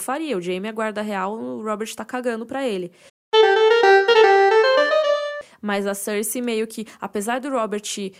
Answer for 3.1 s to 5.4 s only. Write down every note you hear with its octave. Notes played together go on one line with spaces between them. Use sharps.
A4
G4
A4
A#4
G4
A#4
A4
G4
A4
C5
D5
D#5
D5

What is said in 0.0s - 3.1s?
faria. O Jaime é guarda real, o Robert tá cagando pra ele.